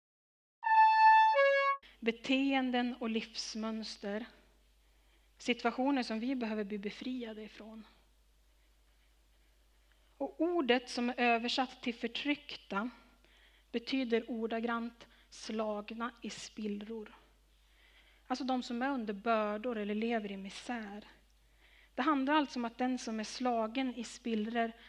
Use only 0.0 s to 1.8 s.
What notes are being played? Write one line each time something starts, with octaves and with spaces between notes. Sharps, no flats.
A5
C#5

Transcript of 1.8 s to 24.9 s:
beteenden och livsmönster. Situationer som vi behöver bli befriade ifrån. Och ordet som är översatt till förtryckta betyder ordagrant slagna i spillror. Alltså de som är under bördor eller lever i misär. Det handlar alltså om att den som är slagen i spillror